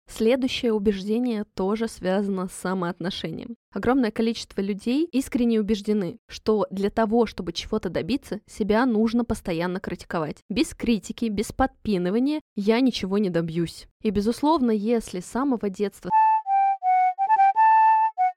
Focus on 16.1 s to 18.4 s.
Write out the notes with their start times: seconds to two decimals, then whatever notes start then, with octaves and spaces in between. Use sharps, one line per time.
16.11 A5
16.47 G5
16.83 F#5
17.19 G5
17.28 A5
17.37 G5
17.56 A5
18.18 F#5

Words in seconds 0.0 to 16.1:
Следующее убеждение тоже связано с самоотношением. Огромное количество людей искренне убеждены, что для того, чтобы чего-то добиться, себя нужно постоянно критиковать. Без критики, без подпинывания я ничего не добьюсь. И, безусловно, если с самого детства